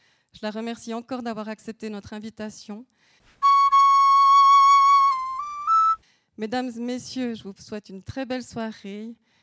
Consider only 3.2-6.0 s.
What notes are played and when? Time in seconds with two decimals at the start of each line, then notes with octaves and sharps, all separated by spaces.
3.43 C#6
3.71 C#6
5.11 C6
5.39 D6
5.67 E6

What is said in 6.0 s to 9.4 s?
Mesdames, Messieurs, je vous souhaite une très belle soirée